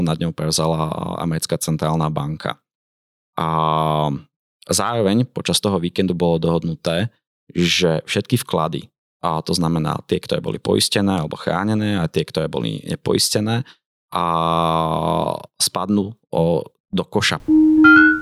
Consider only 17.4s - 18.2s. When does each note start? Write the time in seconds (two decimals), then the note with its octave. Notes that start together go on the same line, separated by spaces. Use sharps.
17.48 D#4
17.77 D#4
17.84 F6
17.96 F#6